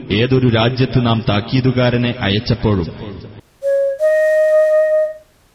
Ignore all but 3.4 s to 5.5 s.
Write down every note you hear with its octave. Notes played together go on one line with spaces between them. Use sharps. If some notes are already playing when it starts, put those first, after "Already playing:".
C#5
D#5